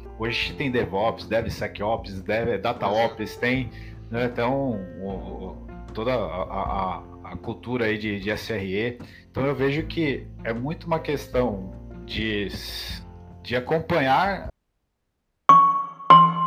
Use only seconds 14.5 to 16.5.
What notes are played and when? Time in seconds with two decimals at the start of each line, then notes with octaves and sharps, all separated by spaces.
15.49 C#6
16.10 C6